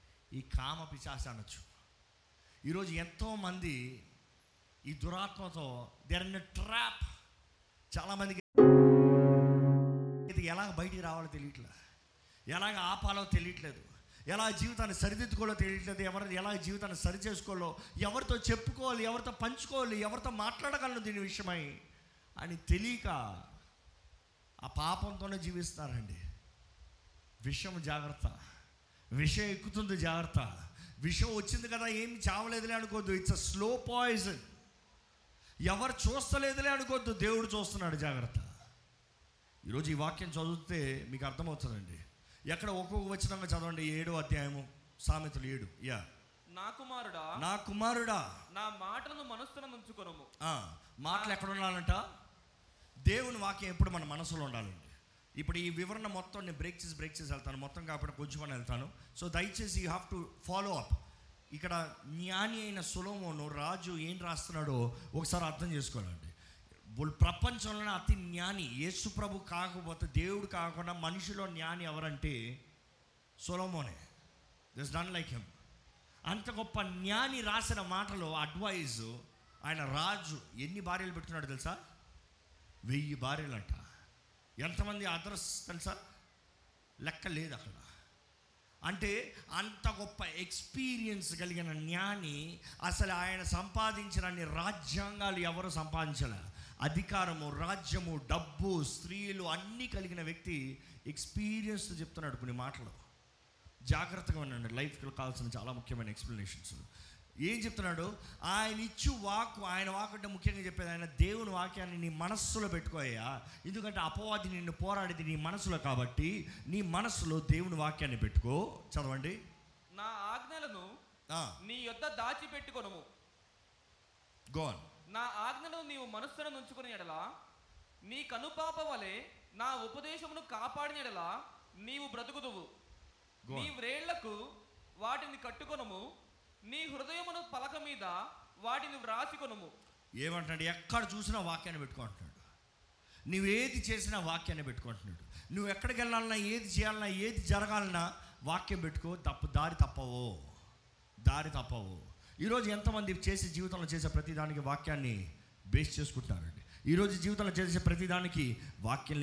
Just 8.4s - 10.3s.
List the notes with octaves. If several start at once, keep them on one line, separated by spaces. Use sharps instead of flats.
C#3 C4 F#4 G#4